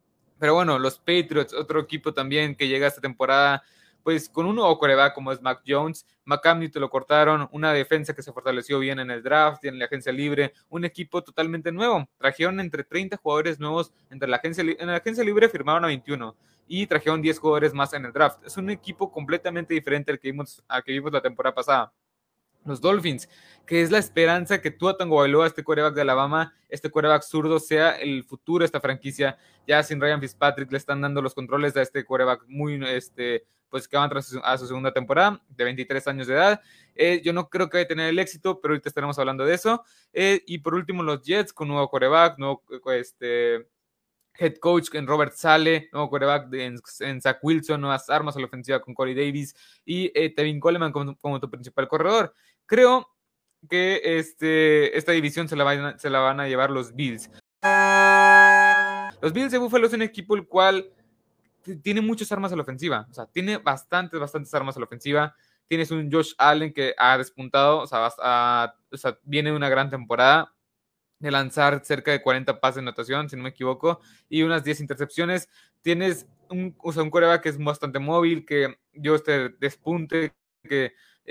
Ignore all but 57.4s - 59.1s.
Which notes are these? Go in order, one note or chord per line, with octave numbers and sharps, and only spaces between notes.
G3 G#5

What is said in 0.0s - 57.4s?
Pero bueno, los Patriots, otro equipo también que llega esta temporada, pues con un nuevo coreback como es Mac Jones, McCamney te lo cortaron, una defensa que se fortaleció bien en el draft y en la agencia libre, un equipo totalmente nuevo. Trajeron entre 30 jugadores nuevos entre la agencia, en la agencia libre firmaron a 21 y trajeron 10 jugadores más en el draft. Es un equipo completamente diferente al que vimos, al que vimos la temporada pasada los Dolphins, que es la esperanza que Tua Tagovailoa, este quarterback de Alabama, este quarterback zurdo, sea el futuro de esta franquicia. Ya sin Ryan Fitzpatrick le están dando los controles a este quarterback muy, este, pues que va a su segunda temporada, de 23 años de edad. Eh, yo no creo que vaya a tener el éxito, pero ahorita estaremos hablando de eso. Eh, y por último, los Jets con nuevo quarterback, nuevo, este, head coach en Robert Sale, nuevo quarterback en, en, Zach Wilson, nuevas armas a la ofensiva con Corey Davis y eh, Tevin Coleman como, como, tu principal corredor. Creo que este, esta división se la, van, a llevar los Bills.